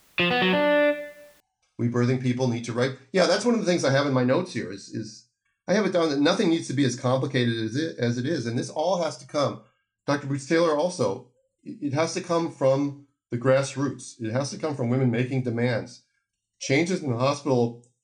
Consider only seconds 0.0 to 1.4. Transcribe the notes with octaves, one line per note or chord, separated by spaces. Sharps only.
F3
B3
F#3
D4